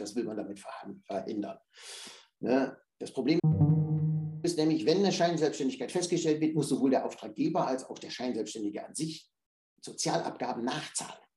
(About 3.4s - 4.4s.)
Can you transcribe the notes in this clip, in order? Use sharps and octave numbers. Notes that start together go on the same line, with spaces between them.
D#3
G2
D3
D#3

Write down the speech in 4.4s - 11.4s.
ist nämlich, wenn eine Scheinselbstständigkeit festgestellt wird, muss sowohl der Auftraggeber als auch der Scheinselbstständige an sich Sozialabgaben nachzahlen.